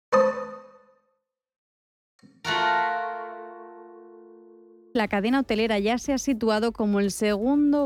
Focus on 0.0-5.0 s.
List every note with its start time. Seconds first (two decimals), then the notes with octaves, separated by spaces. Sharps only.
0.13 B4 C5 A5 D#6
2.44 A3 F4 F#4 A#4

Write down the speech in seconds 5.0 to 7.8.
la cadena hotelera ya se ha situado como el segundo